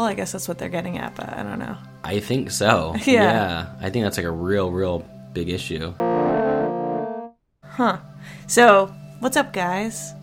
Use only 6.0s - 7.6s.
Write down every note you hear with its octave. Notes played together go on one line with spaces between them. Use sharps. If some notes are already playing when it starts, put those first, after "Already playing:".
Already playing: F3 A#3
D3
A3 C4
A#3
D3 C4
F3 A#3
D3
A3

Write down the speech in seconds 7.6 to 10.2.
Huh. So, what's up guys?